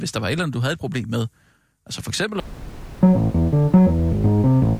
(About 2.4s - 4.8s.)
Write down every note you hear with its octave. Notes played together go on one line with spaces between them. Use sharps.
F#3
A1
E2
D3
F#3
E2
G#1
G#2
C3
A1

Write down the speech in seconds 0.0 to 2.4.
hvis der var et eller andet, du havde et problem med, altså for eksempel